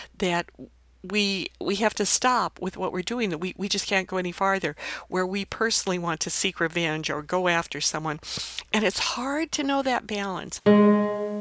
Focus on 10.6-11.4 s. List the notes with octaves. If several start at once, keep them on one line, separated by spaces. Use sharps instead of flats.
G#3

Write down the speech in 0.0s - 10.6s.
that we we have to stop with what we're doing we, we just can't go any farther where we personally want to seek revenge or go after someone. And it's hard to know that balance.